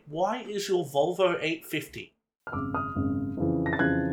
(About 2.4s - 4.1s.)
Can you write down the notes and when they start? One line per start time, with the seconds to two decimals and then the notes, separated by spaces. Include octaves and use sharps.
2.47 F6
2.52 G#1 F#2 C#3 D6 E6
2.74 D#6 F6
2.95 G#1 F#2 C#3
3.37 F2 C#3 E3
3.66 A#6
3.73 A6
3.79 F2 C#3 E3 F#6 G#6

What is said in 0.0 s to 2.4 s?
Why is your Volvo 850